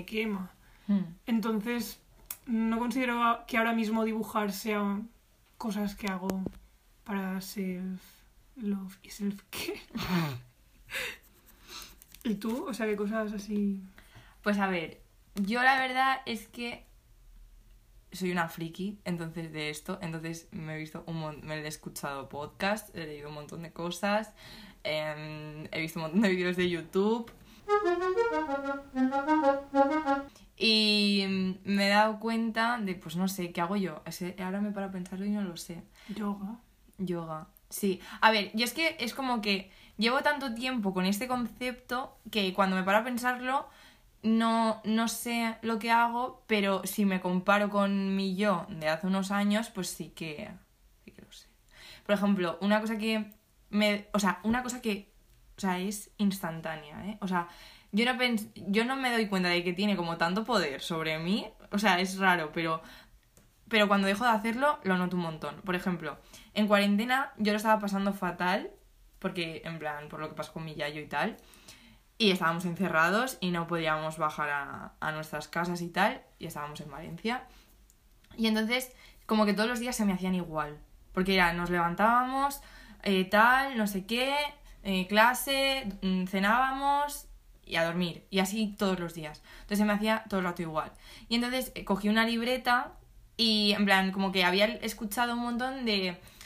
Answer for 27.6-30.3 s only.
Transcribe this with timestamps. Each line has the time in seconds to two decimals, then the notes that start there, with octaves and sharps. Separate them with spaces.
27.68 G#4
27.84 F4
28.00 F#4
28.16 A#4
28.31 D#4
28.48 C#4
28.63 C#4
28.95 C4
29.11 C#4
29.27 D#4
29.42 C#4
29.74 C#4
29.89 D#4
30.05 C#4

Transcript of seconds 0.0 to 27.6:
quema. Mm. Entonces, no considero que ahora mismo dibujar sea cosas que hago para self-love y self-care. ¿Y tú? O sea, ¿qué cosas así? Pues a ver, yo la verdad es que soy una friki, entonces de esto, entonces me he visto un mon- me he escuchado podcast, he leído un montón de cosas, em, he visto un montón de vídeos de YouTube